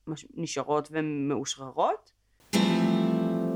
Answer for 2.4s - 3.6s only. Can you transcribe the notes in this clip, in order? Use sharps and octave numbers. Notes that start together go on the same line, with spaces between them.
E3 F3 G3 A3 C4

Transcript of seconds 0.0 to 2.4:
נשארות ומאושררות,